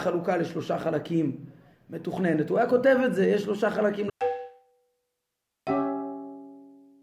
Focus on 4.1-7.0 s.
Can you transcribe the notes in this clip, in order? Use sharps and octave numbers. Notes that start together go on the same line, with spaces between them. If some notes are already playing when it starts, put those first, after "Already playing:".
B4 G5
C#4 G4 E5 F#5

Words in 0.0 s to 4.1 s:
חלוקה לשלושה חלקים מתוכננת, הוא היה כותב את זה, יש שלושה חלקים